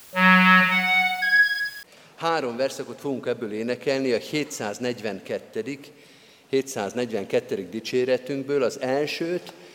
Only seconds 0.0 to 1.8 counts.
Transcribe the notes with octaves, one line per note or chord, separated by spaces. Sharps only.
F#3
F#5
G#6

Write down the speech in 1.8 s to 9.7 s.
Három verszakot fogunk ebből énekelni, a 742. 742. dicséretünkből az elsőt